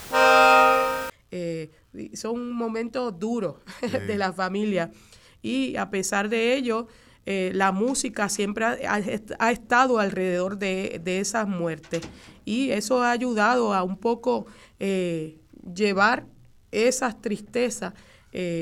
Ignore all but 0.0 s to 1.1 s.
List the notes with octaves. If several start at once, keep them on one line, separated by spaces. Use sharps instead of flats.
C4 A#4 D#5